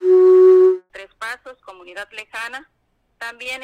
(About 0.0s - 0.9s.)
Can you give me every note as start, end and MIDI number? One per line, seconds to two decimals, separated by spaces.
0.02 0.67 66